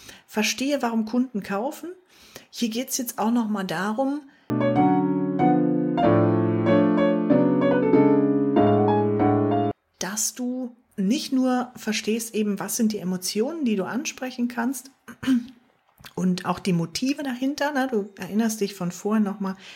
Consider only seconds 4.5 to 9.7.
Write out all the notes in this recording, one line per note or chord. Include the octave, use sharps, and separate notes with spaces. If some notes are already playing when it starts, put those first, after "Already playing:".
Already playing: B2 A3 D4
C#5
D3 F#3 C#4 F#5
D3 F3 B3 F#5
F5
A2 F3 A3 D4 D5
F3 A3 D4 C#5
C#5
C#3 F#3 B3 D4 D5
C#5
B4
A4
C#3 G#3 D4 A4
A2 G#3 D4 F5
F5
F#5
G#5
A2 G#3 D4 F#5
F5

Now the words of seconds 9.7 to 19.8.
dass du nicht nur verstehst eben, was sind die Emotionen, die du ansprechen kannst und auch die Motive dahinter. Ne? Du erinnerst dich von vorhin nochmal